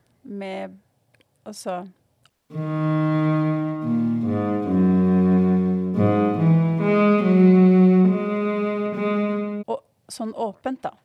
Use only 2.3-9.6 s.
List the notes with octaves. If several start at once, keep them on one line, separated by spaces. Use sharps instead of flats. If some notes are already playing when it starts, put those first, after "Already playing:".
D#3
A#2
G#2
F#2
G#2
E3
G#3
F#3
G#3
G#3